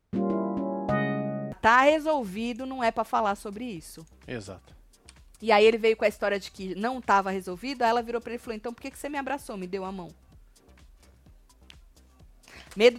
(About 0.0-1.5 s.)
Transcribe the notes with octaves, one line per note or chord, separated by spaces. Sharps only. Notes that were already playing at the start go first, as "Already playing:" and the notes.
G3 A#3 C#4 F4
E4
C#4
C#3 G#3 D#5 F#5